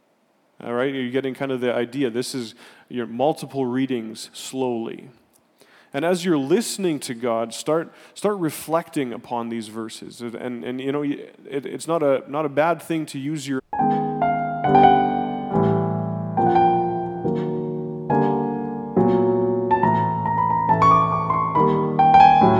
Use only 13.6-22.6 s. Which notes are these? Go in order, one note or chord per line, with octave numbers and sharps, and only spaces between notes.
G#5
D#3 G#3 B3 G5
F5
D3 G3 B3 F#5
G5
F#5
A2 E3 G3
A#2 F3 A#3 G5
F#5
G5
D#3 F#3 A#3
D3 G3 A#3 G#5
A#2 F#3 B3
A5
A2 E3 A3 A#5
A#5
B5
A#5
A2 E3 A3 A5
C#6
D6
D6
C6
C#6
D#3 G3 A#3 B5
G5
G5
G#5
A2 F#3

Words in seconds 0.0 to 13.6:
All right, you're getting kind of the idea. This is your multiple readings slowly. And as you're listening to God, start, start reflecting upon these verses. And, and you know, it, it's not a, not a bad thing to use your